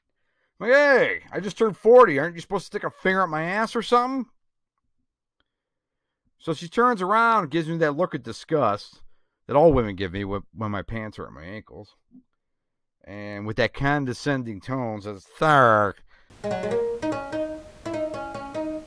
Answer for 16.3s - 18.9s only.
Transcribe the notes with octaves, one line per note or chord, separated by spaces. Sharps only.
G#3
F#3
G#3
A#3
D#4
C#4
D#4
E4
D#4
C#4
C#4
D#4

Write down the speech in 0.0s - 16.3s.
I'm like, hey, I just turned 40. Aren't you supposed to stick a finger up my ass or something? So she turns around gives me that look of disgust that all women give me when, my pants are at my ankles. And with that condescending tone says, Third,